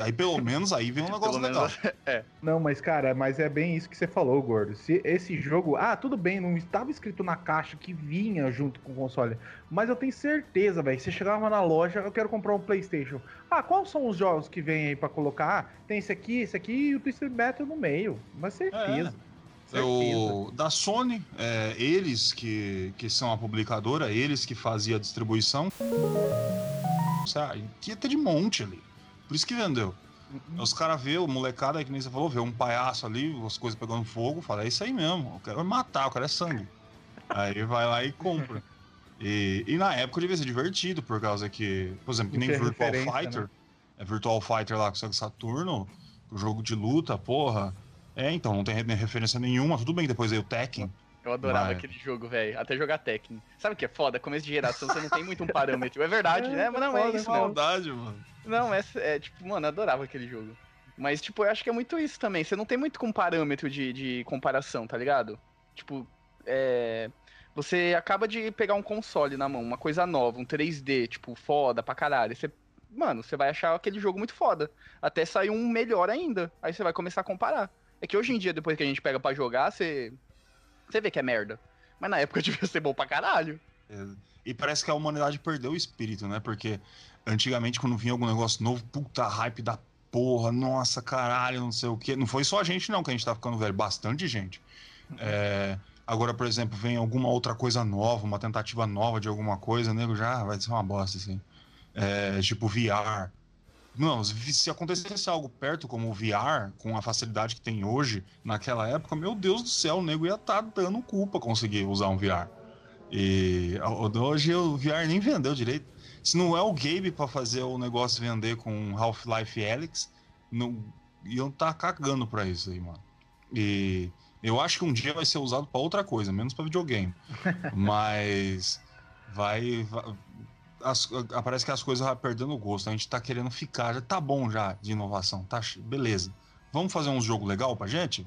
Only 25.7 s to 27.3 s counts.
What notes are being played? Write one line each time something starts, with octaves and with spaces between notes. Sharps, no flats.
A#3 C#5
A#4
D#3
G#4
F#3 D#5
C#5
A#2 D#5
F#3
C#3
E3 F#5
C#3 A#5
B5